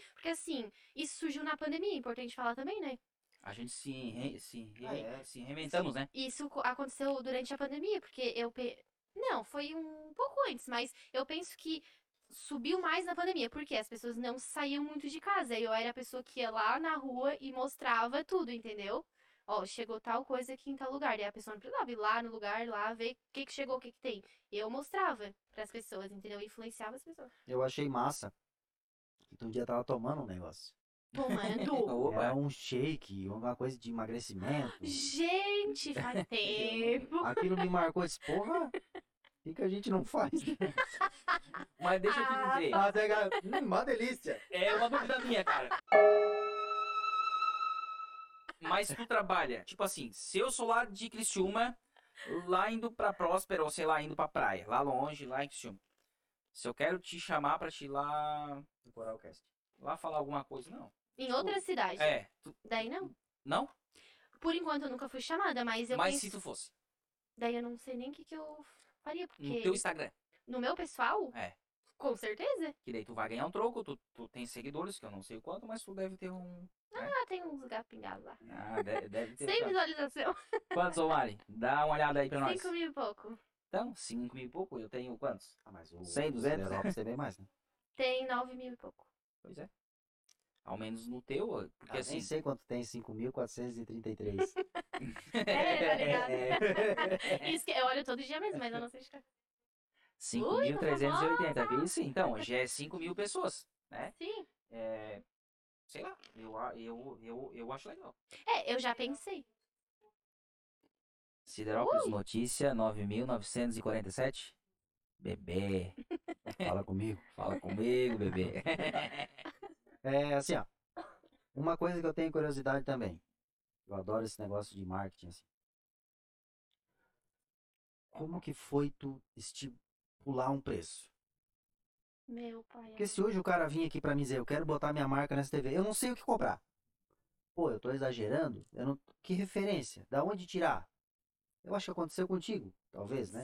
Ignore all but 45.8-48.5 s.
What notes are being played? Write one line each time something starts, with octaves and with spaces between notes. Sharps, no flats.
G#4 D#5 G5 E6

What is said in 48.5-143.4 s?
Mas tu trabalha, tipo assim, se eu sou lá de Criciúma, lá indo pra Próspera, ou sei lá, indo pra praia, lá longe, lá em Criciúma. Se eu quero te chamar pra te ir lá, No Coralcast. lá falar alguma coisa, não. Em outra cidade. É, tu- Daí não. não? Por enquanto eu nunca fui chamada, mas eu Mas penso... se tu fosse, Daí eu não sei nem o que, que eu faria, no porque teu Instagram, no meu pessoal, É. com certeza. que daí tu vai ganhar um troco, tu, tu tem seguidores, que eu não sei o quanto, mas tu deve ter um... Ah, tem uns gatos pingados lá. Ah, deve, deve ter. Sem visualização. Quantos, ô Mari? Dá uma olhada aí pra nós. Cinco mil e pouco. Então, 5 mil e pouco, eu tenho quantos? Ah, mas o 100, o 200? Siderópolis tem bem mais, né? Tem nove mil e pouco. Pois é. Ao menos no teu, porque Ah, assim... Nem sei quanto tem, 5.433. É, tá ligado? Isso que eu olho todo dia mesmo, mas eu não sei de. 5.380, viu? Sim, então, já é 5 mil pessoas, né? Sim. É, sei lá, eu, eu, eu, eu acho legal. É, eu já pensei. Siderópolis Notícia 9.947. Bebê, Fala comigo. fala comigo, bebê. É assim, ó. Uma coisa que eu tenho curiosidade também. Eu adoro esse negócio de marketing, assim. Como que foi tu estipular um preço? Meu pai. Porque se hoje o cara vir aqui pra mim dizer, eu quero botar minha marca nessa TV, eu não sei o que comprar. Pô, eu tô exagerando? Eu não... Que referência? Da onde tirar? Eu acho que aconteceu contigo, talvez, né?